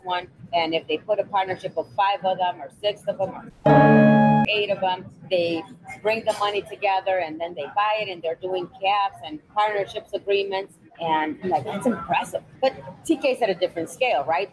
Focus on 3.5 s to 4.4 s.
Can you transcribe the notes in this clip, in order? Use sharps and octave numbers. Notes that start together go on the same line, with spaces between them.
D3 A3 C#4 C#5 D#5 G#5